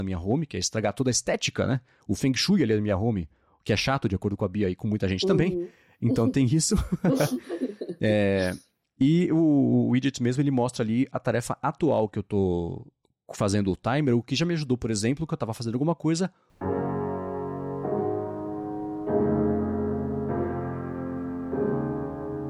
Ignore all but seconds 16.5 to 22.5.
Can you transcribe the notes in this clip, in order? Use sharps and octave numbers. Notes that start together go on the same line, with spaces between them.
F#2 C#3 F#3 A#3
G#2 D#3 G#3 D#4 F#4
F1 F2 C#3 G#3 D#4
F2 C3 F3
D#2 C#3 G#3